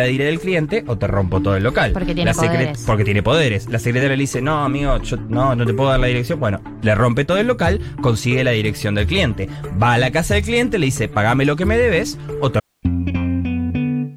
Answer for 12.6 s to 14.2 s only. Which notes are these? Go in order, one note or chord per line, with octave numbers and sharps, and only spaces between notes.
F2 C4
C#4
F2 C4
F2 B3
D3 B3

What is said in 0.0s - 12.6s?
dirección del cliente o te rompo todo el local. Porque tiene La poderes. Porque tiene poderes. La secretaria le dice, no, amigo, yo no, no te puedo dar la dirección. Bueno, le rompe todo el local, consigue la dirección del cliente. Va a la casa del cliente, le dice, pagame lo que me debes o te